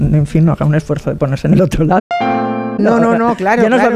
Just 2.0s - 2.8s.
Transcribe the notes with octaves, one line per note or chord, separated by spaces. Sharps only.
F5
A#2 A3 C4 G5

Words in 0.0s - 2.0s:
en fin, no haga un esfuerzo de ponerse en el otro lado.